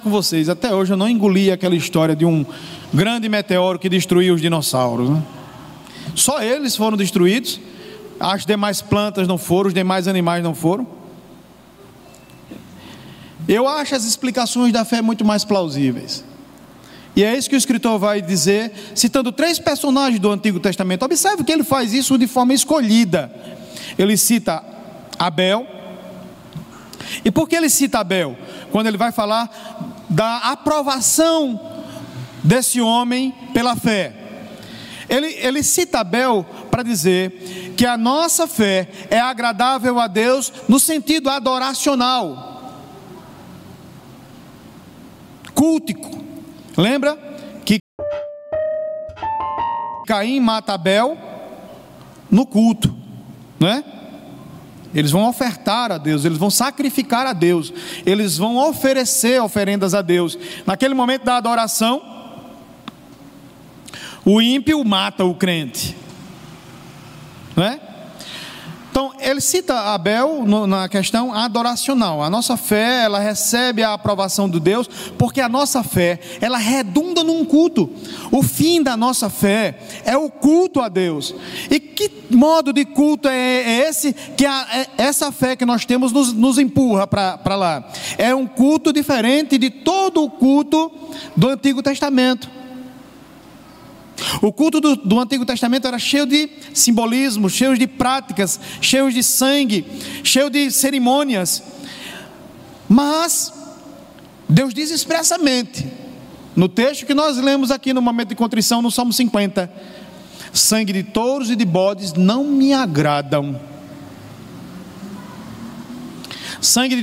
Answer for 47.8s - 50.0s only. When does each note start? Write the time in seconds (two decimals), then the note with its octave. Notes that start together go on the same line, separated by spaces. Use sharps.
47.99 D5
48.52 D#5
49.22 A5
49.40 C6
49.58 A#5